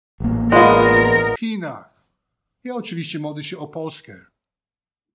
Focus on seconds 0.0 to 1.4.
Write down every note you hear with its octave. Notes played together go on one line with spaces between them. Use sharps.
A1 A#3
G#3 B3 F4 A#4 D5 F5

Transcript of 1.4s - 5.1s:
Chinach. I oczywiście modlić się o Polskę,